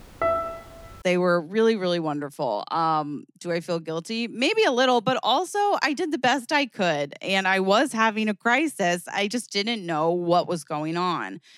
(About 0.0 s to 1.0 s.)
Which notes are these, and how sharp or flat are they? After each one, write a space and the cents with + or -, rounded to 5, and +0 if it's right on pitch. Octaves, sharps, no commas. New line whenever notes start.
E5 +10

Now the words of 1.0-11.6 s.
They were really, really wonderful. Um, do I feel guilty? Maybe a little, but also I did the best I could. And I was having a crisis. I just didn't know what was going on.